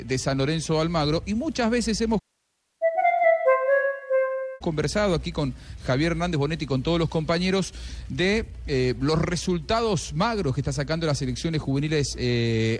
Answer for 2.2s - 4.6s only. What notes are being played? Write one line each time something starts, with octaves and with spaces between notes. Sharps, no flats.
E5
F#5
F5
F5
E5
C5
C#5
C5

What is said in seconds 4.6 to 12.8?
conversado aquí con Javier Hernández Bonetti con todos los compañeros de eh, los resultados magros que está sacando las selecciones juveniles eh,